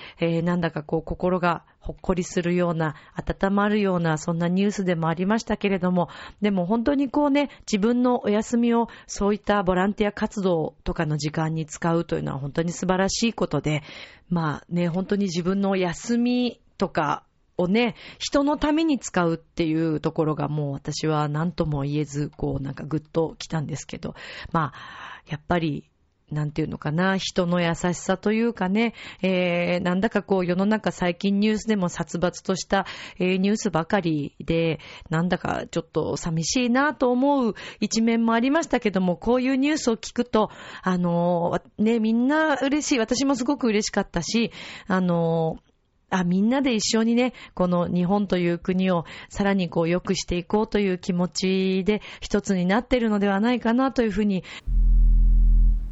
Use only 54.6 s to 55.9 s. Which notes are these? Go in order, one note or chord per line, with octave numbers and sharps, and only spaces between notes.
E1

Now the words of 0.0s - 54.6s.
えーなんだかこう心がほっこりするような、温まるような、そんなニュースでもありましたけれども、でも本当にこうね、自分のお休みをそういったボランティア活動とかの時間に使うというのは本当に素晴らしいことで、まあね、本当に自分の休みとかをね、人のために使うっていうところがもう私は何とも言えず、こうなんかぐっと来たんですけど、まあ、やっぱり、なんていうのかな、人の優しさというかね、えー、なんだかこう世の中最近ニュースでも殺伐とした、えーニュースばかりで、なんだかちょっと寂しいなと思う一面もありましたけども、こういうニュースを聞くと、あのーね、みんな嬉しい。私もすごく嬉しかったし、あのーあ、みんなで一緒にね、この日本という国をさらにこう良くしていこうという気持ちで一つになっているのではないかなというふうに、